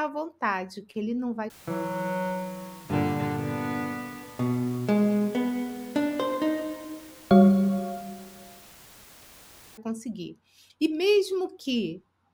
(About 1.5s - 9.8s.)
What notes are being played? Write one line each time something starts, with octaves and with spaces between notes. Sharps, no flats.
E3 F#3
G2 A#2 D3 D4
B3
B2
G#3
B3
D4
C5
D#4
G3 F#4 C#5 F5